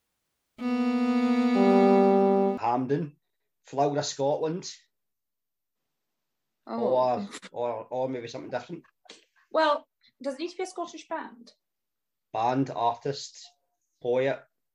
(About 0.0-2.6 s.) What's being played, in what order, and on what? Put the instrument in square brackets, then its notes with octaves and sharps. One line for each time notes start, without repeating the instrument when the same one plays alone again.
[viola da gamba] A#3 B3
[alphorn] G3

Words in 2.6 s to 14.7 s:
Hampden, Flower of Scotland, Oh. or or or maybe something different? Well, does it need to be a Scottish band? Band, artist, poet,